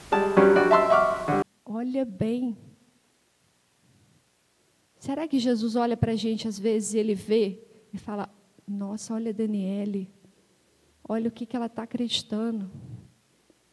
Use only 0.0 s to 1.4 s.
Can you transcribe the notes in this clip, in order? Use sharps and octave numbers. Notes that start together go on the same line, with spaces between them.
G3 G#3 A5
G2 F#3 G3 C#4
G2 F#4 D5
E5 A5 C6 E6
E5 F#5 C#6 D6 F6
D3 G3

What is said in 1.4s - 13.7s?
olha bem. Será que Jesus olha para a gente às vezes e ele vê e fala: Nossa, olha Daniele, olha o que, que ela está acreditando.